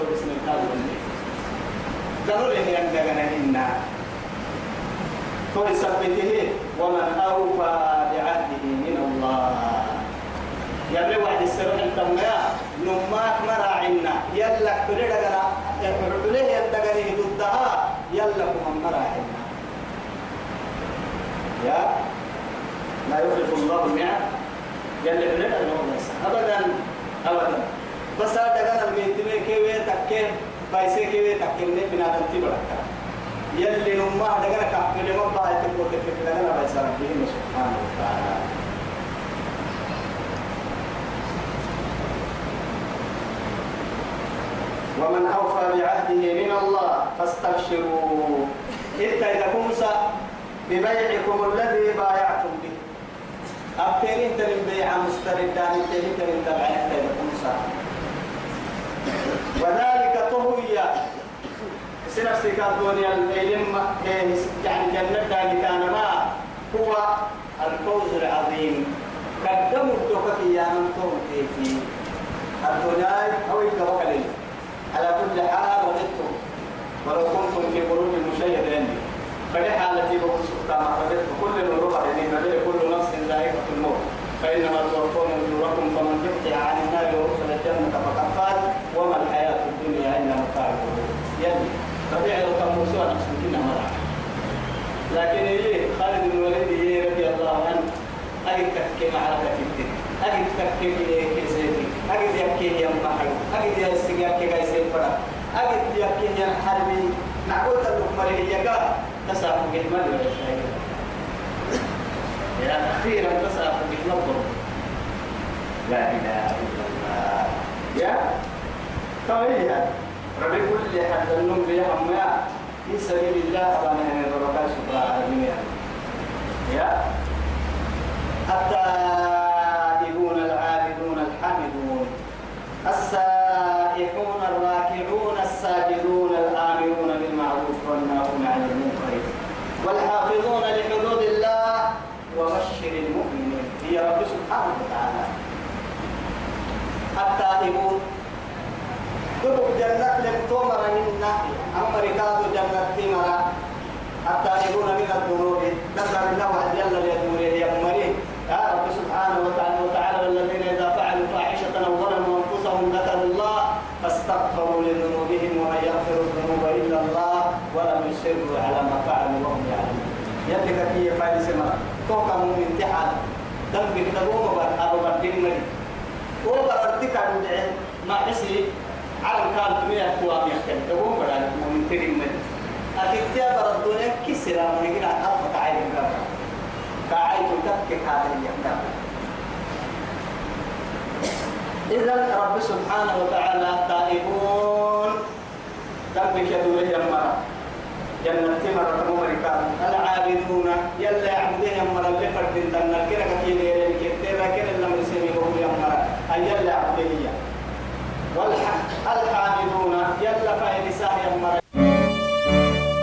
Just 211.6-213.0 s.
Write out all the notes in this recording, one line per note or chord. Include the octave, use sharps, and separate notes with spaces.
D2 C#3 F#3 C#4 D5
D2 D3 F#3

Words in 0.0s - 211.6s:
بسنين الكعب له قالوا لي أن دعنا فلسبته ومن أوفى بعهده من الله. يبلي واحد السبع التمية نماك مراعنا يلا كل دغنا يقولي يدغني ضدها يلا كم مراعنا يا لا يخلف الله الميعاد يلا كل دغنا أبدا أبدا. بس هذا دغنا الميتين كيف تكين بايسي كيف تكين بنادم تبرك يلي نما دغنا كافل ما باي تقول لك دغنا بس ربنا سبحانه وتعالى. ومن أوفى بعهده من الله فاستبشروا. إنت إذا كنت ببيعكم الذي بايعتم به. أبتين إنت البيع مستردا إنت إنت إنت إذا كنت. وذلك طهوية سنة سيكا الدنيا العلم يعني جنة ذلك كان ما هو الفوز العظيم. قدموا الدوكة يا نمتم في الدنيا أو الدوكة على كل حال وجدتم ولو كنتم في قلوب المشيد عندي فدي حالتي بقول سلطان. فدت كل الروح يعني كل نفس ذائقة الموت. فإنما توفون أجوركم فمن تقطع عن النار وأدخل الجنة فقد فاز. وما الحياة الدنيا إلا متاع يلي ربيع لو كان موسى نفسه كنا لكن إيه خالد بن الوليد إيه رضي الله عنه؟ أجد تحكي معركة الدين. أجد تحكي كي سيدي أجد يحكي يا محل أجد يحكي كي سيد فرق أجد يحكي يا حربي معقول تلوك مريه يقا تسافر شيء يا أخيرا تسافر جهمال لا إله إلا الله. يا؟ كويس ربي كل حد النوم بيهم ما في سبيل الله أبانا هنا الربكاء شكرا العالمين يا؟ التائبون العابدون الحامدون السائحون الراكعون الساجدون الآمرون بالمعروف والناهون عن المنكر والحافظون لحدود الله وبشر المؤمنين. هي رب سبحانه وتعالى. التائبون. دبك جنة لم تمر أما ركاب جنة تمر. يكون من الذنوب. ذكر الله ليدمر يمرين يا رب سبحانه وتعالى وتعالى الذين إذا فعلوا فاحشة أو ظلموا أنفسهم ذكروا الله فاستغفروا لذنوبهم ومن يغفر الذنوب إلا الله ولم يصروا على ما فعلوا وهم يعلمون. يدك كي فايل سمرة توقع من امتحان. ذنبك تقوم أبو بردين مري وبردك عن ما حسي على كان دنيا قوام يحكم. تقوم بدل من تريم من أكيد يا برا الدنيا كسر. من هنا أرفع إذا رب سبحانه وتعالى تائبون. ذنبك يدور يمرا جنة مرة ممركا العابدون يلا يعبدون يمرا اللي فرد دنا كنا كثير كثير كنا لما يسمي هو يمرا أي يلا يعبدون والحامدون يلا فايلساه يمرا